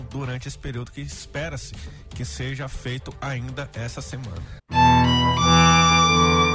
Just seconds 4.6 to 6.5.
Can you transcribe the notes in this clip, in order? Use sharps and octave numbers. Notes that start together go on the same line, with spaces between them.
E2 B2 A5
B5
E2 E3 D6
E2 D3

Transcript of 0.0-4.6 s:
durante esse período que espera-se que seja feito ainda essa semana.